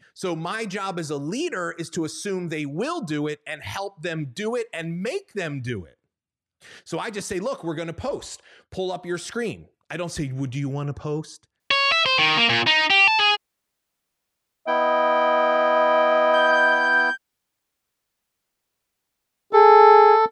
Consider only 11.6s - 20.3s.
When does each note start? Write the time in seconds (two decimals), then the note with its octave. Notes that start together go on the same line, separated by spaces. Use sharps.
11.71 C#5
11.92 E5
12.06 C5
12.18 D#3
12.37 A#3
12.49 A#2
12.67 D#4
12.90 G4
13.08 A5
13.19 G#4
14.67 B3 E4 D#5 G5
16.33 G6
19.53 G#4 A4